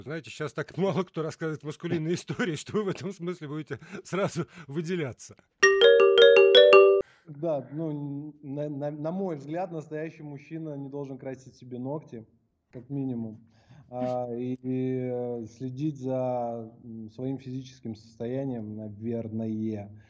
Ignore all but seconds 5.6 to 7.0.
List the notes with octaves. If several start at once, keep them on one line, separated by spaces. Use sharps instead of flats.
G4 A#6
A#4 C#5
G4
A#4 C#5
G4
B4 D5
G4